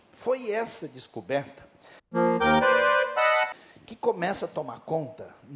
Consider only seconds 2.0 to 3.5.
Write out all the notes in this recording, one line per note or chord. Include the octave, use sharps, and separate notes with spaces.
F3 A#3
D#2 A#4 G5 D6 G6
B4 C5 D5
D#5 F#5 A5 B5 E6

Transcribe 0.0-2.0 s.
Foi essa descoberta